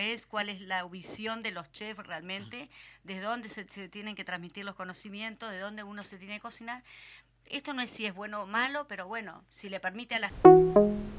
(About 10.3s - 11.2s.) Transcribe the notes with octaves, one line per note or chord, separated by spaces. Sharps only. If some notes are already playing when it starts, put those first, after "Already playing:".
E3 F#4
G#3